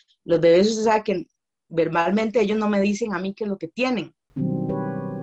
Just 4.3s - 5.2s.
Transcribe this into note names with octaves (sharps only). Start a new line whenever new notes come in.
B2 D#3 F#3 G3 C4 D4
G4 B4 C#5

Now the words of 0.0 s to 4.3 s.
los bebés, usted sabe que verbalmente ellos no me dicen a mí qué es lo que tienen.